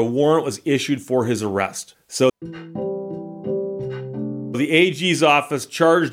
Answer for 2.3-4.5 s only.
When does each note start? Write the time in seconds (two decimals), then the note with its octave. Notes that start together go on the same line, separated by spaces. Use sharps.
2.42 E3
2.75 G3 C4 G4
3.10 E3
3.44 G3 C4 G4
3.79 C3
4.13 A3 D4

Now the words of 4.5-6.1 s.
the AG's office charged